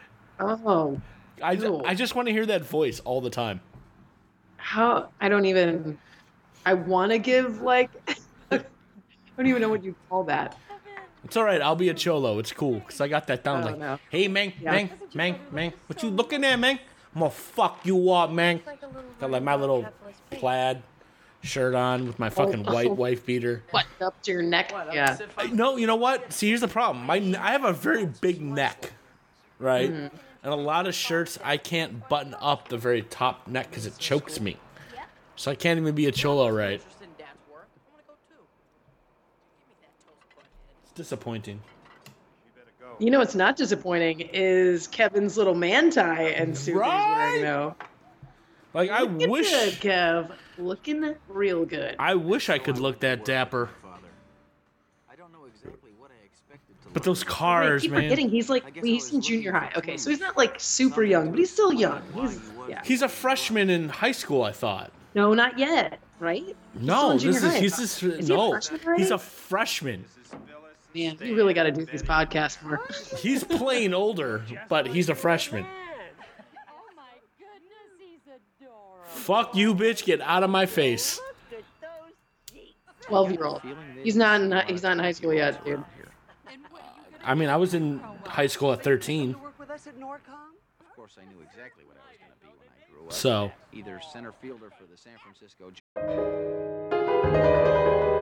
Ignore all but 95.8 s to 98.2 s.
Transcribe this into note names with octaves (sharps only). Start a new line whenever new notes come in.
G2 D#3 C5 D#5
B4 D5
G#4 C5
F4 G#4
G4 B4
D#2 D3 G#4 C5
C5 D#5
B4 D5
B4 D5
G#4 C5
G4 B4
G#4 C5
G4 B4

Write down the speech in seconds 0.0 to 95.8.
Oh, I, Ew. I just want to hear that voice all the time. how? I don't even. I want to give like. I don't even know what you call that. It's all right. I'll be a cholo. It's cool because I got that down. Oh, like, no. hey, Meng, Yeah. Meng, Meng, Meng. What you looking at, man? I'm gonna fuck you up, man. Like Got like my little plaid shirt on with my fucking Oh. white wife beater. What up to your neck. Yeah. No, you know what? See, here's the problem. My I have a very big neck, right? Mm-hmm. And a lot of shirts I can't button up the very top neck because it chokes me. So I can't even be a cholo right. Interested in Dad's work? I want to go too. Give me that toast butthead. It's disappointing. You know what's not disappointing is Kevin's little man tie and suit that he's Right? wearing though. Like I Looking wish good, Kev. Looking real good. I wish I could look that dapper. But those like. I cars, keep man. forgetting he's like well, he's was in junior high. Okay, so he's not like super young, but he's still young. He's yeah. He's a freshman in high school, I thought. No, not yet. Right? He's No, this is high. he's just Is he a no. freshman? He's a freshman. Man, you really got to do these podcasts more. He's playing older, but he's a freshman. Oh my goodness, he's adorable. Fuck you, bitch. Get out of my face. Twelve year old. He's not. In, he's not in high school yet, dude. I mean, I was in high school at 13, Of course, I knew exactly what I was going to be when I grew up. so Either center fielder for the San Francisco Giants.